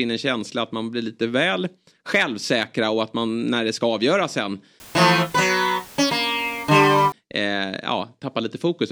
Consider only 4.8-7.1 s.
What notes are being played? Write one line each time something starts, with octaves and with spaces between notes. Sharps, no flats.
E3 F3 A3
F#3 B3 B4
C#4
A#3
D3 G3